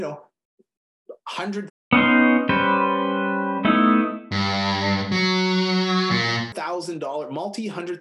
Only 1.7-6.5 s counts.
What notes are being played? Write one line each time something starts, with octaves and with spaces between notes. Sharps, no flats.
B3 C#4 D#4 C6
G3 C#4 B4 C5
A3 B3 D#4 E4
G2
F#3
A#2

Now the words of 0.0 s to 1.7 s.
know hundred